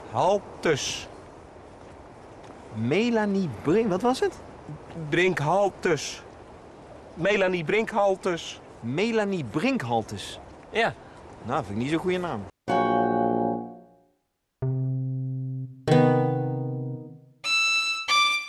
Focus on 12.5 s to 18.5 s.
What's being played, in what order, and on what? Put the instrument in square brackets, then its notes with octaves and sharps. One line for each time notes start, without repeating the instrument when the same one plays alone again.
[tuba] A#1 [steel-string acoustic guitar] F#3 F#4 G5 [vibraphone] C#5 F5 G#5
[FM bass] C3
[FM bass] C3 [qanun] D#3 B3
[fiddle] E6
D6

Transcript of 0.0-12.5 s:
Haltus. Melanie Brink. Wat was het? Brink Haltus. Melanie Brink Haltus. Melanie Brinkhaltes. Ja. Nou, vind ik niet zo'n goede naam.